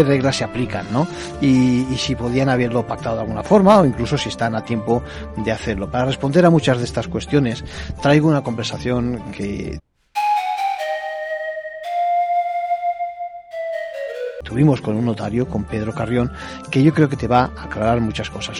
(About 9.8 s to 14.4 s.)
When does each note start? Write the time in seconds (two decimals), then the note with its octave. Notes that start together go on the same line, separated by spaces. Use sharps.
10.15 G#5
10.36 F#5
10.57 G5
10.79 D#5
11.84 F5
13.51 E5
13.72 D#5
13.93 C#5
14.08 A#4
14.14 B4